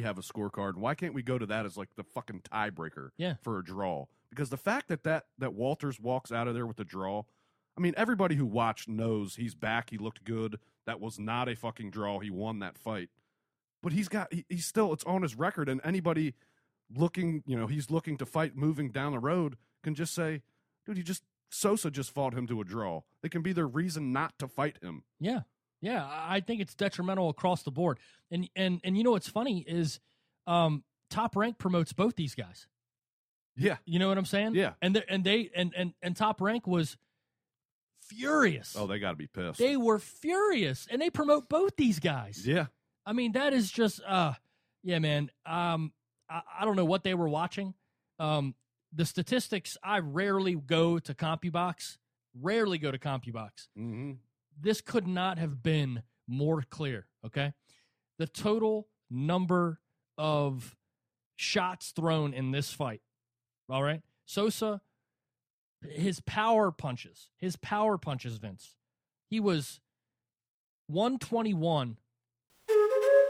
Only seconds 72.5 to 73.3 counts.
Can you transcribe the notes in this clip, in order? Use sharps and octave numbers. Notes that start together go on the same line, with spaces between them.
A4
G#4
C5
C5
C#5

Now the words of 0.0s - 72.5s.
have a scorecard? Why can't we go to that as like the fucking tiebreaker Yeah. for a draw? Because the fact that, that that Walters walks out of there with a draw, I mean, everybody who watched knows he's back. He looked good. That was not a fucking draw. He won that fight. But he's got he, he's still it's on his record, and anybody looking, you know, he's looking to fight moving down the road can just say, dude, he just Sosa just fought him to a draw. It can be their reason not to fight him. Yeah. Yeah, I think it's detrimental across the board. And and and you know what's funny is um Top Rank promotes both these guys. Yeah. You know what I'm saying? Yeah. And they and they and and and Top Rank was furious. Oh, they got to be pissed. they were furious and they promote both these guys. yeah. I mean, that is just uh yeah, man. Um I, I don't know what they were watching. Um the statistics I rarely go to CompuBox. Rarely go to CompuBox. hmm This could not have been more clear, okay? The total number of shots thrown in this fight. All right? Sosa his power punches, his power punches, Vince. He was 121